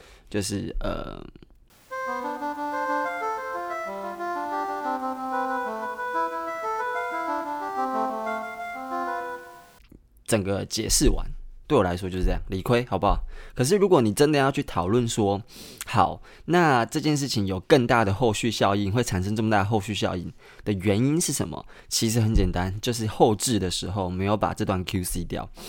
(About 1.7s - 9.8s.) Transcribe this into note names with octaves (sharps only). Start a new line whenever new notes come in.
C5
B3
D4
D4
D4
C5
D4
F5
A4
C5
F4
E5
G3
F4
F4
D4
G4
D4
C4
C4
C4
B4
B4
A3
B4
B4
E4
E4
E5
A4
B4
F5
E4
D4
D4
G4
C4
A3
A3
F5
F5
F5
C4
F4
B4